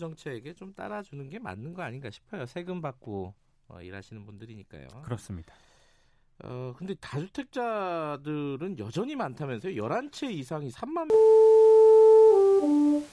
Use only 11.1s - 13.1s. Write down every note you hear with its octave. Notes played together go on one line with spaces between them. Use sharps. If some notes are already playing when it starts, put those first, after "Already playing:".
Already playing: A4
G4
D4